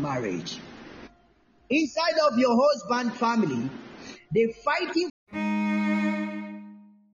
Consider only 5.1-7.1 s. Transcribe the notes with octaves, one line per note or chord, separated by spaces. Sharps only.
G#3 D#4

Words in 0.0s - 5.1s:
marriage. Inside of your husband family, they fighting